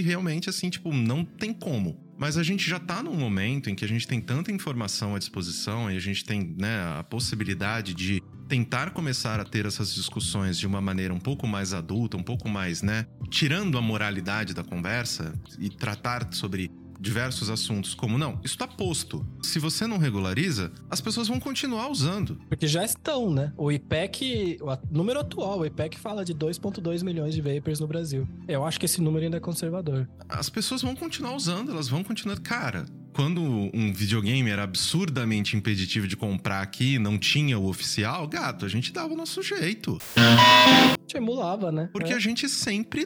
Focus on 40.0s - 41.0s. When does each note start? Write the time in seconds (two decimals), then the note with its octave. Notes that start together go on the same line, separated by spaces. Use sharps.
40.17 A#2
40.38 D#5 B5
40.66 D#2 C4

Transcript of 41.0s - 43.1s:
Gente emulava, né? Porque É. a gente sempre